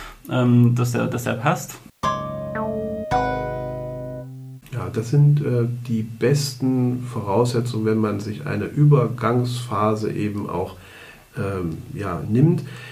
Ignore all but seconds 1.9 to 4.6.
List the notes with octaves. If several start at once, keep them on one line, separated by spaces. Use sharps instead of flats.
F#1 C#2 G#2 C#5 D#5 C6 D6
A3
G#1 C3 C4 B4 F#5